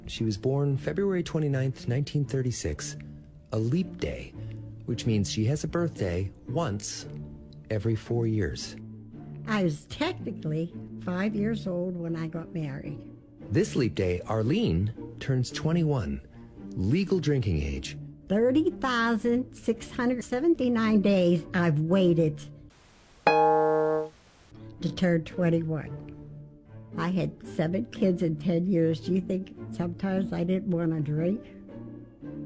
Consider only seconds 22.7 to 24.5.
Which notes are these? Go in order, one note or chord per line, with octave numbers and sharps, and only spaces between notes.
D#3 G#5